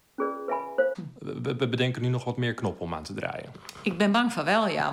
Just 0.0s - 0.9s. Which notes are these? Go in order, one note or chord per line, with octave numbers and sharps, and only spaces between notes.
C#4 F4 G#4 B4 D5
B4 E5 G#5 B5
C5 F5